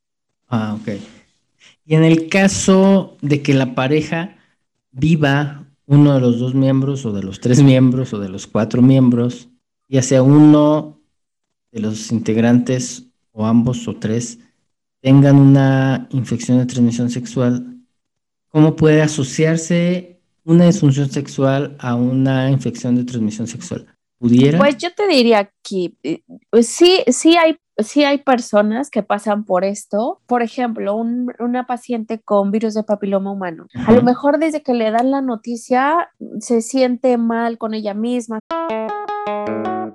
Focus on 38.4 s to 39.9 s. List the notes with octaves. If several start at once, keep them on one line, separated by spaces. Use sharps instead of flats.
E4
A3
G#4
G#4
G#3
A2
F#4